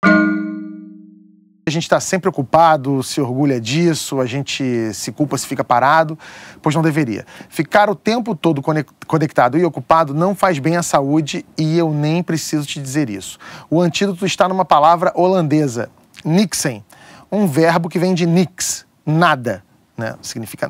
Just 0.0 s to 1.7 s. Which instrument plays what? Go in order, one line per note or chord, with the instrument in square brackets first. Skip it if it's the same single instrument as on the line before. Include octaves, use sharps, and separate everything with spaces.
[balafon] F#3 G#3 D#4 D#5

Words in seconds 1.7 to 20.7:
a gente está sempre ocupado, se orgulha disso, a gente se culpa se fica parado, pois não deveria. Ficar o tempo todo conectado e ocupado não faz bem à saúde e eu nem preciso te dizer isso. O antídoto está numa palavra holandesa, nixen, um verbo que vem de nix, nada, né? Significa